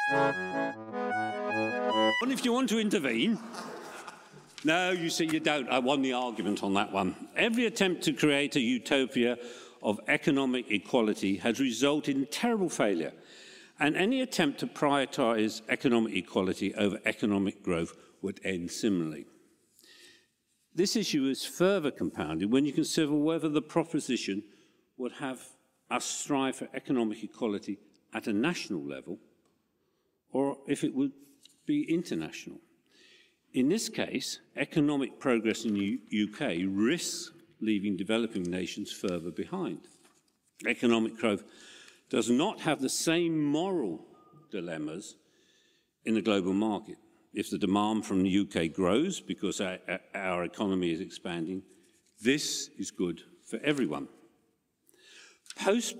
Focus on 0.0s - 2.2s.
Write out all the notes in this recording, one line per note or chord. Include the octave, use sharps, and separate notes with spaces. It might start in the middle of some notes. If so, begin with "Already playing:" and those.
Already playing: G#5
C#3 E3 A3 C#4
F#2
C#3 E3 A3 C#4
A2
G#3 B3
A2 F#5
G#3 B3
A2 G#5
G#3 B3
A2 B5